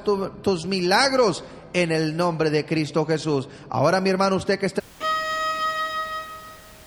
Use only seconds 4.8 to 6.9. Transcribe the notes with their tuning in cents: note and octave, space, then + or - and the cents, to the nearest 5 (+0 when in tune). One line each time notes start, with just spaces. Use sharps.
D#5 +25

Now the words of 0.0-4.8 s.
tus milagros en el nombre de Cristo Jesús. Ahora mi hermano, usted que está